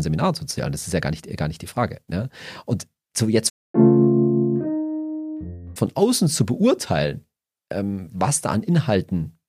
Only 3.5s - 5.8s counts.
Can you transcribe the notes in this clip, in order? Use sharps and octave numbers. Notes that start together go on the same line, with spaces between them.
C#3 E3 A3 C#4 F4
D#4
F2